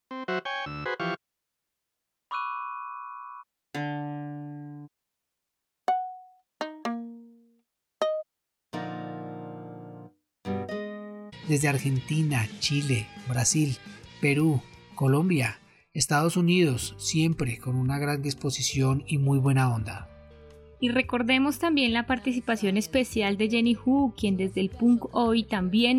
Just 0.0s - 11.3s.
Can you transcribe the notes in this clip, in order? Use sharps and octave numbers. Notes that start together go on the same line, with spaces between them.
C4
F#3 F#4 C5 E5
C#5 G5 G#5
D2 E6
F#4 G#4 B4 C5
E3 F3 G4 F5 C#6
B5 C#6 D6 E6 F#6 D#7
D3
F#5
D#4
A#3
D#5
A#2 D3 F3 A#3 D#4
G2 B2 G3
G#3 D#5